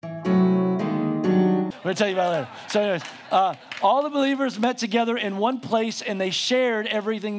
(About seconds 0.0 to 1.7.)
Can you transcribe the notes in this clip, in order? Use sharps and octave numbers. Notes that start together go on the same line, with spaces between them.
E3
C3 F#3 A3 C#4 E4 F#4
D3 D#3 G#3 A#3
D#3 F#3 G3 D4 F#4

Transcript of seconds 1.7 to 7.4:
We're going to tell you about it later. So, anyways, uh, all the believers met together in one place and they shared everything